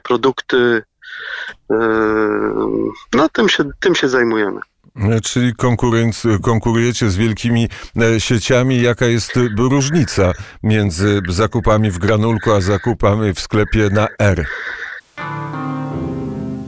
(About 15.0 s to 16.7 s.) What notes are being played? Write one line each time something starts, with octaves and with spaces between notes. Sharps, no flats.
A2 D3 E3 F3 D4
D#3 C4
A#1 E2 C3 G4
G#1